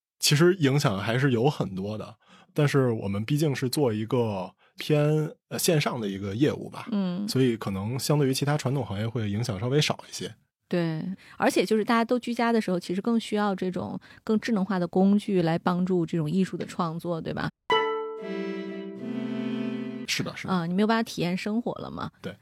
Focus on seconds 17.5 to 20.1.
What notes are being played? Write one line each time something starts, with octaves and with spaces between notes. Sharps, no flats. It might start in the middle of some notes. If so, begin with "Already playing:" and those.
A4 B5
F#3 G3 E4
C3 A3 B3